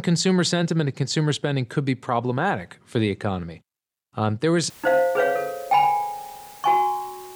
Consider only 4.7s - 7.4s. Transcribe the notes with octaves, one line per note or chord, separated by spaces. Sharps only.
D#4 C5 F5
G#4 B4 C#5 F5
A4
G5 G#5 B5
F#4 G#5 C#6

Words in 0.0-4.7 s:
consumer sentiment and consumer spending could be problematic for the economy. Um, there was